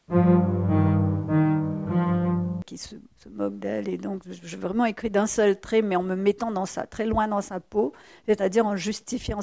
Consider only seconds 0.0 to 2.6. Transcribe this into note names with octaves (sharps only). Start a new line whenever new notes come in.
G2 F3
D#3
G2 D#3
F3